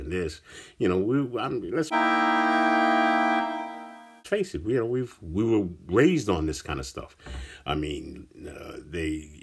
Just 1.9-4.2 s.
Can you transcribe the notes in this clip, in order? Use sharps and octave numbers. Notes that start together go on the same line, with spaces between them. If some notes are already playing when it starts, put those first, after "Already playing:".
A#3 D#4 E4 E5 G5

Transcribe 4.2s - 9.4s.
face it. You know, we've we were raised on this kind of stuff. I mean, uh, they